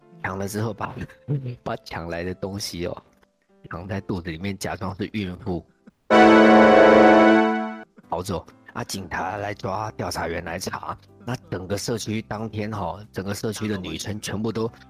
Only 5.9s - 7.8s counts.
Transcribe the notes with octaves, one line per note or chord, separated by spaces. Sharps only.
D#2 G#2 A3 E4 F#5